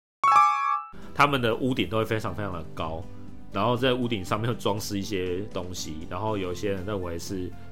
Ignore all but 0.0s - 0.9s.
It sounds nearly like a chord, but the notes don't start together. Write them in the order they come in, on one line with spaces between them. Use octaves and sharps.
C#6 E6 G#5 D6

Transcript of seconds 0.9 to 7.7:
他们的屋顶都会非常非常的高，然后在屋顶上面会装饰一些东西，然后有些人认为是